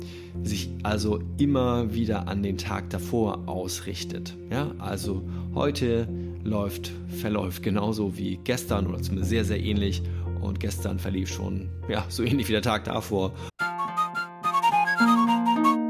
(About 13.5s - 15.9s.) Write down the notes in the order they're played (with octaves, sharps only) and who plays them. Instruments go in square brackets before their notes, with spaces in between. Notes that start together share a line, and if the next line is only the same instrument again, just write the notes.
[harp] F3 [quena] F6
[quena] C#6
[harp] F3
[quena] D#6
[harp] F3 [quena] F6
[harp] F3 [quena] D#6
[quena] C#6
A#5
[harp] F3 [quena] G#5
[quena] G#6
[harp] A#3 [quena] F6
[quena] D#6
C#6
[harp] F3 [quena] A#5
[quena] A#5
[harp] D#4
[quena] C#6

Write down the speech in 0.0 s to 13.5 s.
Sich also immer wieder an den Tag davor ausrichtet. Ja, also heute läuft, verläuft genauso wie gestern oder zumindest sehr, sehr ähnlich. Und gestern verlief schon, ja, so ähnlich wie der Tag davor.